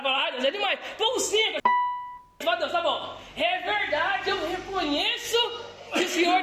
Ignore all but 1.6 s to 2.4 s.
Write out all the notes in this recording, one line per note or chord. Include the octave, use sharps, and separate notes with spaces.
B5